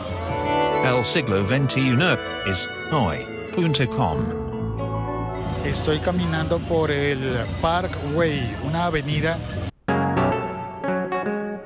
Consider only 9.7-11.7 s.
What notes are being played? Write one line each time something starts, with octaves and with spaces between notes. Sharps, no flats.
F#2 C#3 G#3 A#3 G#5
B1 F#2 G4 C#5 E5 A5
A4
F#3 C#4
C#4 F#4
G#3